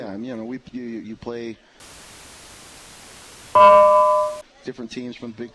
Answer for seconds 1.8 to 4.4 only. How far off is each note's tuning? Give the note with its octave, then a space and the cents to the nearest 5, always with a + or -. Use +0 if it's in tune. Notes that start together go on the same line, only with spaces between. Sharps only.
D#5 -40 B5 +35 D6 +0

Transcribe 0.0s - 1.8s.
Yeah, I mean, you know, we you, you play